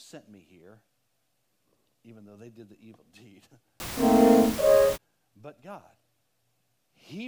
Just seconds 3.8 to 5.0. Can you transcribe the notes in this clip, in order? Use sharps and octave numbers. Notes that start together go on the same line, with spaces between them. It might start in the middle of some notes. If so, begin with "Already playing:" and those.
D#3 A3 A#3 C4
G#4 C5 C#5 D#5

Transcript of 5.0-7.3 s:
but God. He